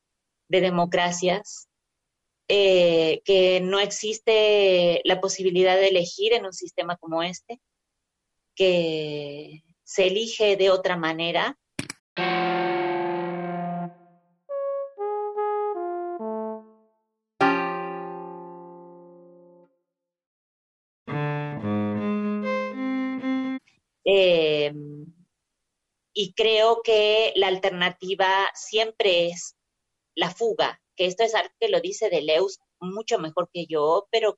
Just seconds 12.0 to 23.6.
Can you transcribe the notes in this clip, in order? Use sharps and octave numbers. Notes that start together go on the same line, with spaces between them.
F3 F#4
C#5
G#4
G#4
F4
A3
F3 C#4 G4
D3
G#2
G#3
C5
C4
C4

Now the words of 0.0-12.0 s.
de democracias, eh, que no existe la posibilidad de elegir en un sistema como este, que se elige de otra manera.